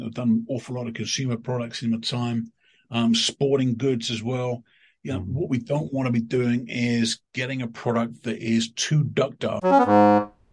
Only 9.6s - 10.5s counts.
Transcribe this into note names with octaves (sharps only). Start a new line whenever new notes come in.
F#3
C#4
B3
G#2